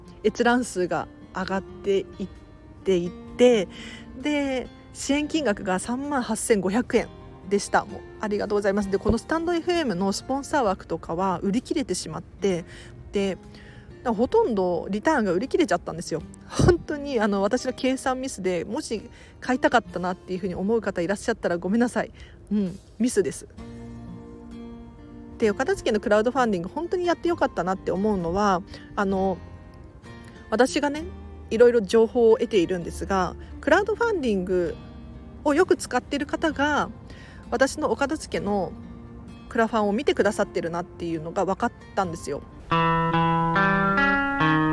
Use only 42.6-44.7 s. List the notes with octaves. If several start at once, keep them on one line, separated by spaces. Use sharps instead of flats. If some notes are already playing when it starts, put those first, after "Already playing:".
E3
E3
G3
C#4
D#3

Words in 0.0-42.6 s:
閲覧数が上がっていっていて で支援金額が3万8500円 でした。もうありがとうございます。でこのスタンド FM のスポンサー枠とかは売り切れてしまって でほとんどリターンが売り切れちゃったんですよ。本当にあの私の計算ミスでもし買いたかったなっていうふうに思う方いらっしゃったらごめんなさい。うんミスです。でお片付けのクラウドファンディング本当にやってよかったなって思うのはあの私がねいろいろ情報を得ているんですがクラウドファンディングをよく使っている方が私のお片付けのクラファンを見てくださってるなっていうのが分かったんですよ。